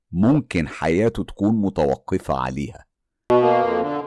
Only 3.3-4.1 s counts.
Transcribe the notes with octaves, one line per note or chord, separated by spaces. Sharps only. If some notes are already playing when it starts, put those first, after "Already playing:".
Already playing: B2
A#3
F2
D3